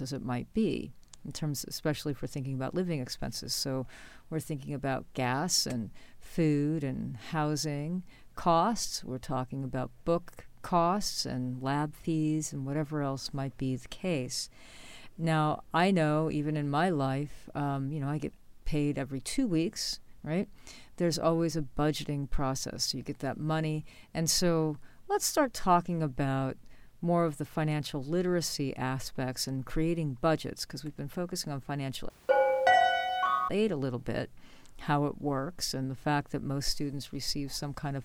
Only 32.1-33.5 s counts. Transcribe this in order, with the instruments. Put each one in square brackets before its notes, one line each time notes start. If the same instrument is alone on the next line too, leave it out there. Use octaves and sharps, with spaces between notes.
[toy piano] C5 C#5 G#5
[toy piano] F5 [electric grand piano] F#5
[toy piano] C#6 D#6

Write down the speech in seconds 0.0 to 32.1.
as it might be, in terms, especially we're thinking about living expenses. So we're thinking about gas and food and housing costs. We're talking about book costs and lab fees and whatever else might be the case. Now, I know even in my life, um, you know, I get paid every two weeks, right? There's always a budgeting process. So you get that money. And so let's start talking about more of the financial literacy aspects and creating budgets because we've been focusing on financial